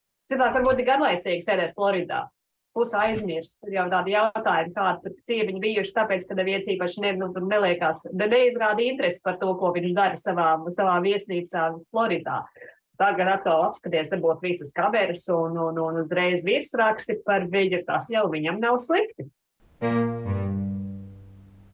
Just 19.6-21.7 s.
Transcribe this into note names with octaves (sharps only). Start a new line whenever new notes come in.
A#2 A#3
G2 G3